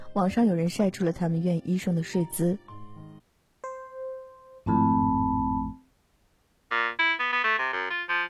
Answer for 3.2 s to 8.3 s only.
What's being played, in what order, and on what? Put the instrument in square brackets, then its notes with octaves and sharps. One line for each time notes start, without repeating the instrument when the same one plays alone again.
[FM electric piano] C5
[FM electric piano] G#1 F2 A2 [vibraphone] C4 A5 B5
[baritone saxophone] A#2
E4
B3
B3
A3
C3
F#2
F4
F3